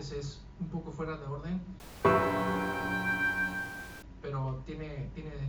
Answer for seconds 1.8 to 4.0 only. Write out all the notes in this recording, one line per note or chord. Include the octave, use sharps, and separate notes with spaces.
A#1 F#2 G4 B4 E5 G5 C#6 E6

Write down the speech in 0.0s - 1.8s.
Ese es un poco fuera de orden,